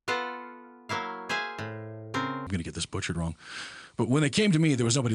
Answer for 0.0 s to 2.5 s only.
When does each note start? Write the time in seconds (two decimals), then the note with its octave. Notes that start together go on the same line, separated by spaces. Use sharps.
0.08 B3 F4 A4 F5 F#5
0.89 F#3 A#3 E4 F5
1.29 G#4 C5 E5 F5 G#5
1.58 A2
2.14 C#3 C4 A#4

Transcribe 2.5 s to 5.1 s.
going to get this butchered wrong, but when they came to me, there was nobody